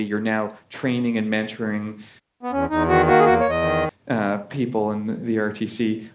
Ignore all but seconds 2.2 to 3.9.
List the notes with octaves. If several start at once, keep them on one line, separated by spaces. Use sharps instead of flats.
B3
E2 C#4
E2 D#4
D#3 F#4
A#3 F#4
G#4
E2 F#4
E2 C#5
D#5
D#3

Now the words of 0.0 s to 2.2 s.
You're now training and mentoring